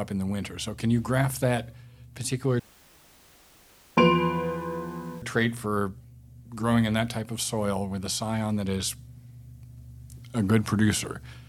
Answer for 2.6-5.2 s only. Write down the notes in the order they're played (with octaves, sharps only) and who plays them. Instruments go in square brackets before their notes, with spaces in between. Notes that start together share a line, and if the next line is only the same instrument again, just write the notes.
[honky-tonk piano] E2 F3 B4 C6 D7 F7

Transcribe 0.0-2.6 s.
up in the winter. So can you graft that particular